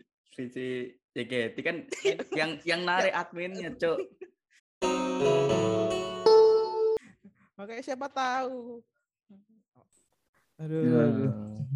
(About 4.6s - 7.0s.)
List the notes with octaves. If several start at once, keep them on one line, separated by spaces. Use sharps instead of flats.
F#3 C4 D#4
C#3 E3
A2 F#3
F#4
A4